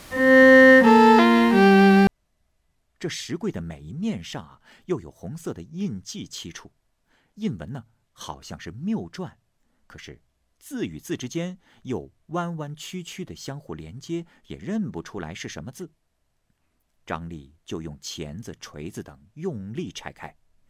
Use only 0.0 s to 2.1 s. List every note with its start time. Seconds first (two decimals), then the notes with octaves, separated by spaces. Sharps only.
0.15 C4
0.85 A#3 A4
1.19 F4
1.52 G3 G4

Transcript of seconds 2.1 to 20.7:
这石柜的每一面上啊，又有红色的印记漆处，印文呢。好像是谬篆，可是字与字之间又弯弯曲曲的相互连接，也认不出来是什么字。张力就用钳子、锤子等用力拆开，